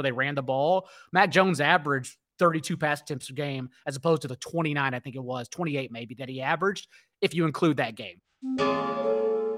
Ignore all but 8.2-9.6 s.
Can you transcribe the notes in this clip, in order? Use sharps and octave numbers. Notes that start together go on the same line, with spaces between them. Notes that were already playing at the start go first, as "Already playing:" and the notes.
C4
G#3 A#3 F4 C#5
A4